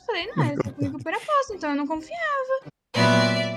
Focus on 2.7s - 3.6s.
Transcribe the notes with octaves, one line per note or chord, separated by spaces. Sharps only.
A#2 F#3 B3 D5 E5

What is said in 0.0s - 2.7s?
Falei, não, ele tá comigo por aposta, então eu não confiava.